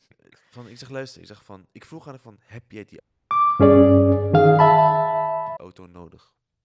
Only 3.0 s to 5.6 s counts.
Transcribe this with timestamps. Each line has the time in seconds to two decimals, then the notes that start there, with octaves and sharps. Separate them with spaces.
3.31 D6
3.60 G2 C#4 G#4 D5
4.33 D#3 G#4 F5
4.59 E5 A5 B5